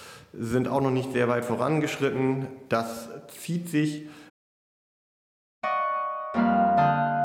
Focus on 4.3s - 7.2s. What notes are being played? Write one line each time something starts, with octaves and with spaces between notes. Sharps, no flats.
D5 D#5 F#5 C#6
F2 G3 A#3 B4 F5
D3 F5 A5 D#6 F#6 G6